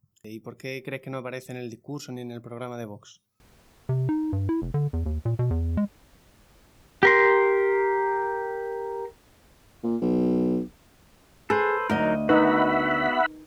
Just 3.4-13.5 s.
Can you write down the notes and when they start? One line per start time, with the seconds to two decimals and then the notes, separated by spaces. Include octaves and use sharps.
3.89 C3
4.09 D#4
4.33 G2
4.49 E4
4.62 F1
4.74 D3
4.93 E2
5.06 D#2
5.25 A#2
5.39 B2
5.50 E2
5.77 G#3
7.03 G4 A#4 C6
9.83 A#2
10.01 B1
11.50 G#4 A4 B4 C5
11.90 D2 F#3 D#4 A#4 D#5
12.29 B3 D#4 F#4 B4 E5 F#5 B5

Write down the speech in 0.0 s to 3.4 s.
¿Y por qué crees que no aparece en el discurso ni en el programa de Vox?